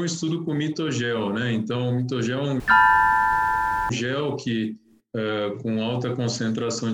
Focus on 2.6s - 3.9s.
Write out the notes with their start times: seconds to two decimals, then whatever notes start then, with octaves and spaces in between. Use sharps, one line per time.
2.68 A5 B5 F6 G6 A6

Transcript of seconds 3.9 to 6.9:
gel que Uh, com alta concentração